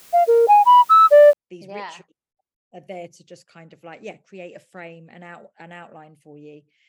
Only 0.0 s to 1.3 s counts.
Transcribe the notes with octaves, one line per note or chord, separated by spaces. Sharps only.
F5
A#4
G#5
B5
E6
D5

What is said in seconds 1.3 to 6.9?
These yeah. rituals are there to just kind of like yeah create a frame and out an outline for you